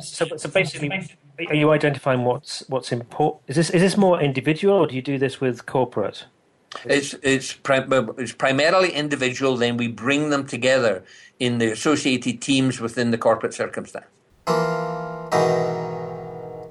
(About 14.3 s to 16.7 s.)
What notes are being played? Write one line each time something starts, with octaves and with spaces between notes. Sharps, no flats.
E3 F3 A#3 F4
G#2 B2 D#3 E3 D#4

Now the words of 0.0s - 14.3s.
So, so basically, are you identifying what's what's important? Is this is this more individual, or do you do this with corporate? It's it's, prim- it's primarily individual. Then we bring them together in the associated teams within the corporate circumstance.